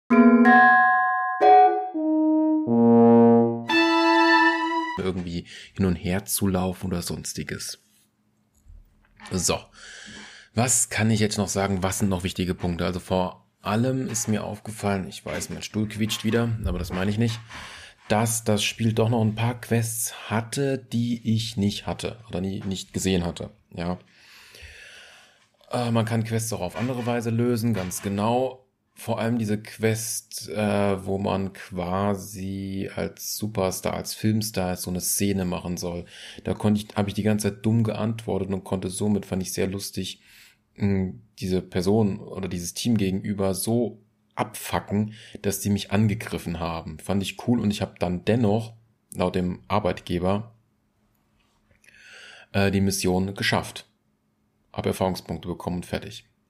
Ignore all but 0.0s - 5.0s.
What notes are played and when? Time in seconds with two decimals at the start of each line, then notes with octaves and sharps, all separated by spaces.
0.10 A#3 B3 G#4 D7
0.45 F#5 C6 G#6 A#6
1.41 F4 G#4 D5 F#5
1.96 D#4
2.68 A#2
3.70 E4 A5 B5